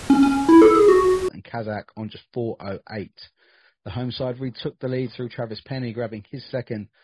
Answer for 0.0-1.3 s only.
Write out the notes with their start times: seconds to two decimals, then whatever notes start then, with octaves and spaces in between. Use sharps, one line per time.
0.10 C#4
0.23 C#4
0.49 E4
0.62 A4
0.75 G#4
0.88 F#4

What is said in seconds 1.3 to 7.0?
and Kazak on just 4.08. The home side retook the lead through Travis Penny, grabbing his second,